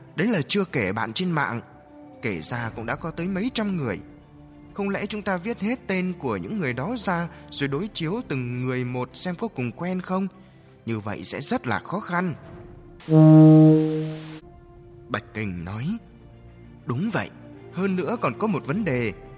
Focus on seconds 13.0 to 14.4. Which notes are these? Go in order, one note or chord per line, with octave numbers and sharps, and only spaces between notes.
D#3